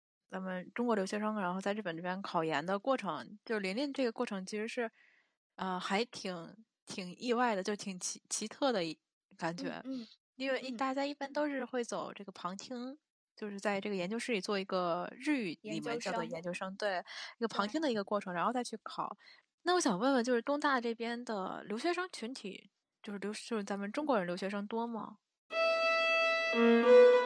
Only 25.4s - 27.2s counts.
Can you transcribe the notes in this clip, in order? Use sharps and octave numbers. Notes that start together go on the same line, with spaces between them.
E5
A#3
B4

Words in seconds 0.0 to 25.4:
咱们中国留学生，然后在日本这边考研的过程，就是琳琳这个过程，其实是呃还挺挺意外的，就挺奇奇特的感觉。嗯，因为大家一般都是会走这个旁听，就是在这个研究室里做一个日语里面叫做研究生，对一个旁听的一个过程，然后再去考。那我想问问，就是东大这边的留学生群体，就是留就是咱们中国人留学生多吗？